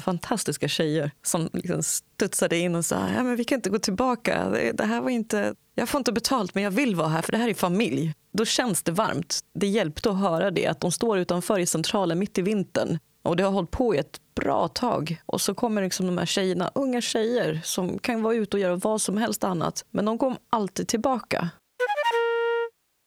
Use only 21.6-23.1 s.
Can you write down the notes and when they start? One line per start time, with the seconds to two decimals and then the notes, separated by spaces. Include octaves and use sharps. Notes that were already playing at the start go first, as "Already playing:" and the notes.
21.80 B4
21.88 G#5
21.96 D5
22.04 A#5
22.12 A#4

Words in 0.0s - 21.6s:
fantastiska tjejer som liksom studsade in och sa ja, men vi kan inte gå tillbaka. Det, det här var inte, jag får inte betalt men jag vill vara här för det här är familj. Då känns det varmt. Det hjälpte att höra det, att de står utanför i centralen mitt i vintern och det har hållit på i ett bra tag. Och så kommer liksom de här tjejerna, unga tjejer som kan vara ute och göra vad som helst annat. Men de kom alltid tillbaka.